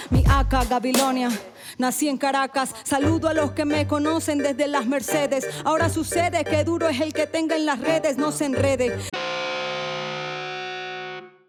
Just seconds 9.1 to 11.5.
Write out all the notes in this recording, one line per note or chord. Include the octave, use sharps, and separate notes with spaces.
F#4 C5